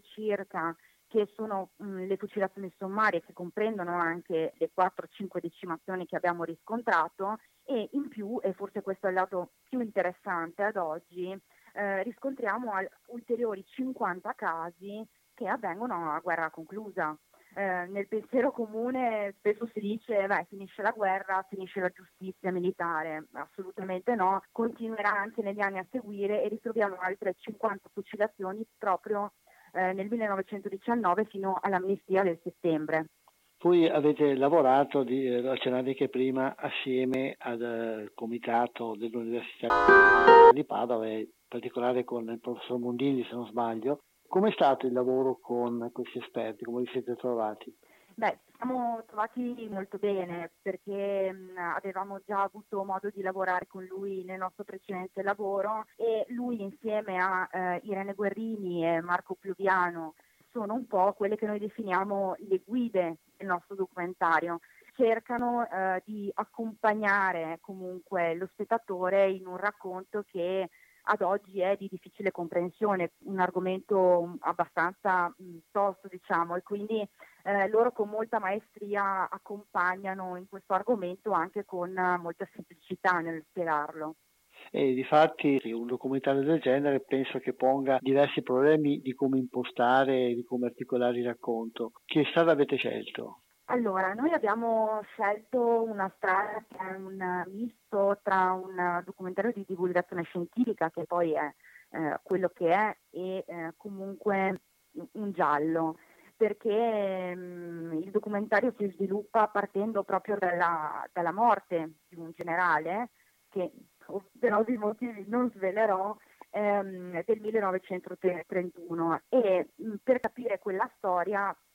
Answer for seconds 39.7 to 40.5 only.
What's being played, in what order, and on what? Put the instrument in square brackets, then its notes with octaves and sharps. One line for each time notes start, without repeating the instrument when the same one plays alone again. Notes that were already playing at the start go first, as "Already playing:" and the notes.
Already playing: [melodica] D4 F4 G#4 B4
[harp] G4
[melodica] C4 F4 G#4
[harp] A#4